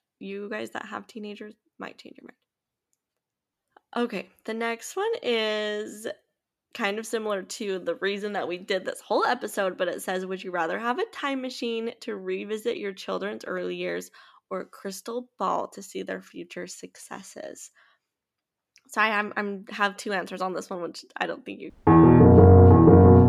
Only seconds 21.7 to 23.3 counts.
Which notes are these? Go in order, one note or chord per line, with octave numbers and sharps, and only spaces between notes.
E2
B2
F#1
F#1
B2
E2
F#1
B2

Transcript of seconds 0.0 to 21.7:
you guys that have teenagers might change your mind. Okay, the next one is kind of similar to the reason that we did this whole episode, but it says Would you rather have a time machine to revisit your children's early years or a crystal ball to see their future successes? so I am I'm have two answers on this one, which I don't think you